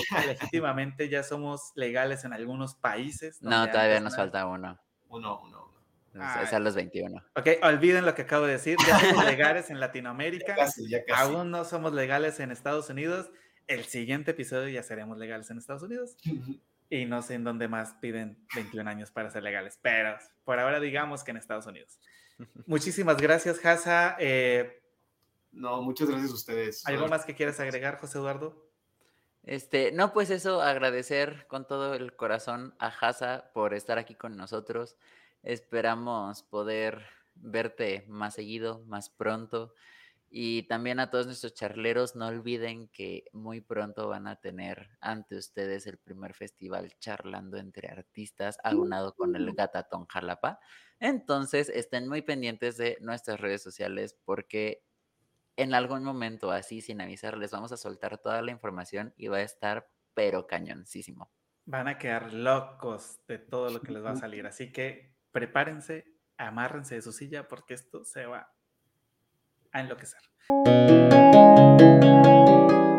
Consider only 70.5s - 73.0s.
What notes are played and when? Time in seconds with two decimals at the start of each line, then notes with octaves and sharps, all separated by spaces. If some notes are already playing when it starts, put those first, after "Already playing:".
Already playing: C#4
70.66 B2
70.88 E3
71.11 C#4
71.33 G#3
71.56 C#3
71.79 E3
72.02 C#4
72.24 C#4
72.47 G3
72.69 G#4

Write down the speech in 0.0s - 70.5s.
legítimamente ya somos legales en algunos países. No, todavía nos falta uno. Uno, uno, uno. Es a los 21. Ok, olviden lo que acabo de decir. Ya somos legales en Latinoamérica. Ya casi, Aún no somos legales en Estados Unidos el siguiente episodio ya seremos legales en Estados Unidos. y no sé en dónde más piden 21 años para ser legales, pero por ahora digamos que en Estados Unidos. Muchísimas gracias, Hasa. Eh, no, muchas gracias a ustedes. ¿Algo más que quieras agregar, José Eduardo? Este, no, pues eso, agradecer con todo el corazón a Hasa por estar aquí con nosotros. Esperamos poder verte más seguido, más pronto. Y también a todos nuestros charleros, no olviden que muy pronto van a tener ante ustedes el primer festival charlando entre artistas, aunado con el Gatatón Jalapa. Entonces, estén muy pendientes de nuestras redes sociales porque en algún momento, así sin avisarles, vamos a soltar toda la información y va a estar pero cañoncísimo. Van a quedar locos de todo lo que les va a salir. Así que prepárense, amárrense de su silla porque esto se va a enloquecer.